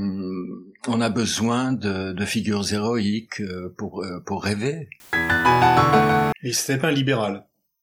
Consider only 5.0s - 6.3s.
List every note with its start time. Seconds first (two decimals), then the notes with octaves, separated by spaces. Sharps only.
5.13 E2 G#6 B6
5.29 E2 F#6 A6
5.45 B2 G#5 B5
5.61 E2 F#5 A5
5.77 D3 C#6 E6
5.93 A3 F#5
6.09 F#5